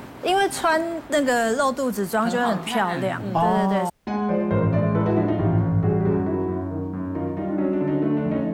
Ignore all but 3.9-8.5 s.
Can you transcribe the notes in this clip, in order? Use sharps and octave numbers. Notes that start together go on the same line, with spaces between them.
G#3 F#5 G#5
F3 C5 D5
A1 A#4 C5
G#3 D5 E5
A2 A4 B4
E4 F#4
F3 D4 E4
D#4 F4
A1 F4 G4
A1
G3 F#4 G#4
G4
F#2 F#4 G#4
D#3 E4 F#4
F#2
D#3
F#2
D#3 D#4 F4
G3 D#4 F4
D4
F#3 C#4 D#4
D4
D3
C#4 D#4
A3 D4
D4
F2
C#4 D#4